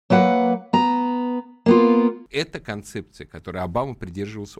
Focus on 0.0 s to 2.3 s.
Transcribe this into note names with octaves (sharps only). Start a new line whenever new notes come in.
F#3 A#3 B4 F#5
B3 A#5
A#3 B3 F4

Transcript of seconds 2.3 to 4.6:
эта концепция, которой Обама придерживался